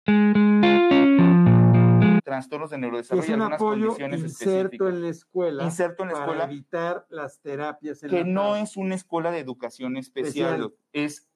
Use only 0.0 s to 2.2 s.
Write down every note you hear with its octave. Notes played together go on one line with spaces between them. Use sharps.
G#3
G#3
F4
C#4
F3
A#2
F3
G#3